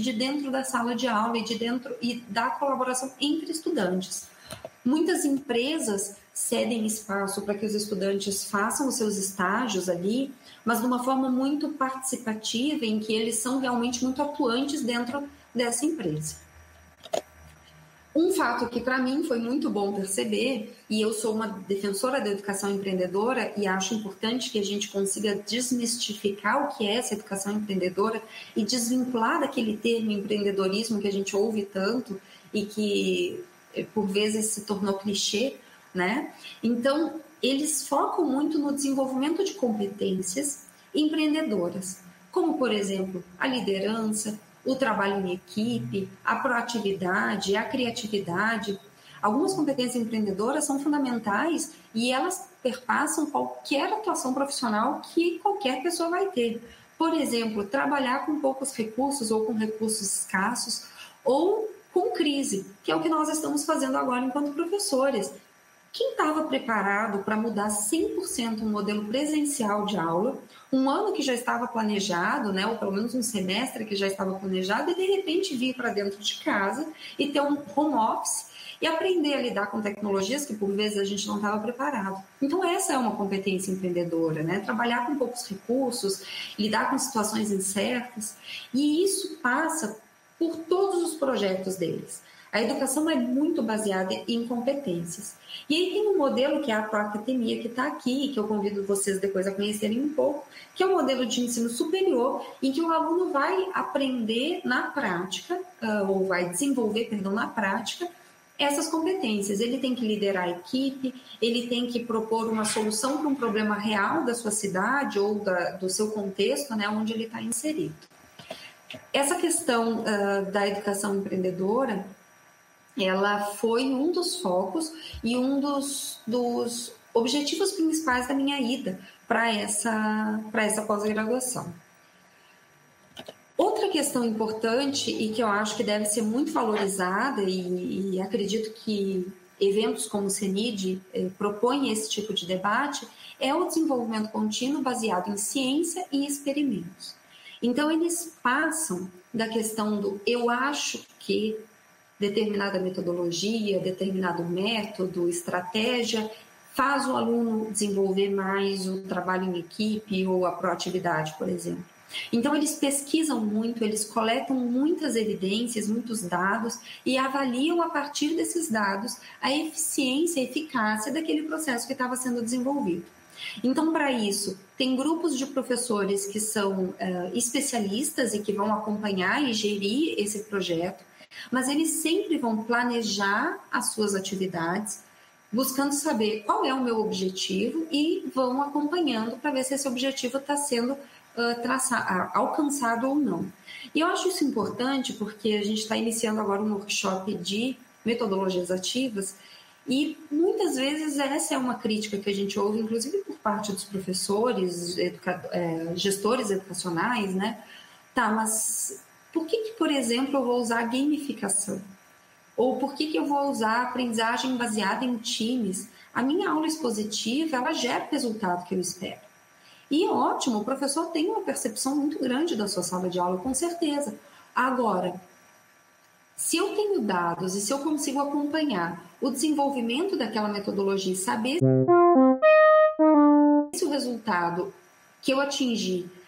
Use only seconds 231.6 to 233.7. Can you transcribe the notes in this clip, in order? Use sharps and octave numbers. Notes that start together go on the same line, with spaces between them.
C3
F4
C4
D#5
D#4
D4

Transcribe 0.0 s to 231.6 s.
de dentro da sala de aula e de dentro e da colaboração entre estudantes. Muitas empresas cedem espaço para que os estudantes façam os seus estágios ali, mas de uma forma muito participativa, em que eles são realmente muito atuantes dentro dessa empresa. Um fato que para mim foi muito bom perceber, e eu sou uma defensora da educação empreendedora e acho importante que a gente consiga desmistificar o que é essa educação empreendedora e desvincular daquele termo empreendedorismo que a gente ouve tanto e que eh, por vezes se tornou clichê, né? Então, eles focam muito no desenvolvimento de competências empreendedoras, como, por exemplo, a liderança, o trabalho em equipe, a proatividade, a criatividade. Algumas competências empreendedoras são fundamentais e elas perpassam qualquer atuação profissional que qualquer pessoa vai ter. Por exemplo, trabalhar com poucos recursos ou com recursos escassos, ou com crise, que é o que nós estamos fazendo agora enquanto professores. Quem estava preparado para mudar 100% o modelo presencial de aula, um ano que já estava planejado, né, ou pelo menos um semestre que já estava planejado, e de repente vir para dentro de casa e ter um home office e aprender a lidar com tecnologias que por vezes a gente não estava preparado. Então essa é uma competência empreendedora, né? Trabalhar com poucos recursos, lidar com situações incertas, e isso passa por todos os projetos deles. A educação é muito baseada em competências. E aí tem um modelo que é a Proacademia, que está aqui, que eu convido vocês depois a conhecerem um pouco, que é o um modelo de ensino superior, em que o aluno vai aprender na prática, uh, ou vai desenvolver, perdão, na prática, essas competências. Ele tem que liderar a equipe, ele tem que propor uma solução para um problema real da sua cidade ou da, do seu contexto, né, onde ele está inserido. Essa questão uh, da educação empreendedora, ela foi um dos focos e um dos, dos objetivos principais da minha ida para essa, essa pós-graduação. Outra questão importante e que eu acho que deve ser muito valorizada, e, e acredito que eventos como o CENID eh, propõem esse tipo de debate, é o desenvolvimento contínuo baseado em ciência e experimentos. Então, eles passam da questão do eu acho que determinada metodologia, determinado método, estratégia, faz o aluno desenvolver mais o trabalho em equipe ou a proatividade, por exemplo. Então, eles pesquisam muito, eles coletam muitas evidências, muitos dados e avaliam a partir desses dados a eficiência e eficácia daquele processo que estava sendo desenvolvido. Então, para isso, tem grupos de professores que são uh, especialistas e que vão acompanhar e gerir esse projeto, mas eles sempre vão planejar as suas atividades, buscando saber qual é o meu objetivo e vão acompanhando para ver se esse objetivo está sendo uh, traçado, alcançado ou não. E eu acho isso importante porque a gente está iniciando agora um workshop de metodologias ativas e muitas vezes essa é uma crítica que a gente ouve, inclusive por parte dos professores, educa é, gestores educacionais, né? Tá, mas por que, que, por exemplo, eu vou usar gamificação? Ou por que, que eu vou usar aprendizagem baseada em times? A minha aula expositiva, ela gera o resultado que eu espero. E ótimo, o professor tem uma percepção muito grande da sua sala de aula, com certeza. Agora, se eu tenho dados e se eu consigo acompanhar o desenvolvimento daquela metodologia e saber